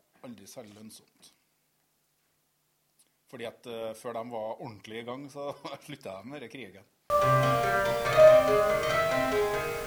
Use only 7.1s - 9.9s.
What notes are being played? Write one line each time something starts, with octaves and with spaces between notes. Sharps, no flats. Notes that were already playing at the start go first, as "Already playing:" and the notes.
Already playing: D5
C3
A#3
G3
A#3
D#3 D5
D#5
D5
C4
G#3
D#3
D#5
D#3 E5
C4
G#3
D#3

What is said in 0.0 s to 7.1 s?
aldri særlig lønnsomt. Fordi at uh, før de var ordentlig i gang, så slutta de med krigen.